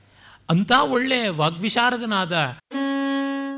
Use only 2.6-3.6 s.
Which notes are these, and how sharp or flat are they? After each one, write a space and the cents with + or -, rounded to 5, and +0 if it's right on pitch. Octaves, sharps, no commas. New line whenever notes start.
C#4 -15